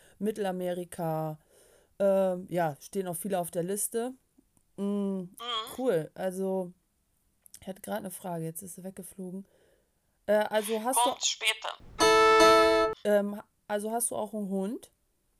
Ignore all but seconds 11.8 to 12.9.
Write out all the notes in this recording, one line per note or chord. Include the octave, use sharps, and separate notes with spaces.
E4 A4
E4